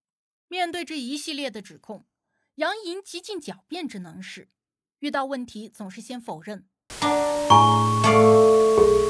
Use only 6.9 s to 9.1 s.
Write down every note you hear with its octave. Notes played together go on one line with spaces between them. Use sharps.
D4 D5 A5 A#5
A2 G#4 G#5 A#5 C#6
A3 D5 F5
B1 G#4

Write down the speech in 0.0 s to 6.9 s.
面对这一系列的指控，杨莹极尽狡辩之能事，遇到问题总是先否认，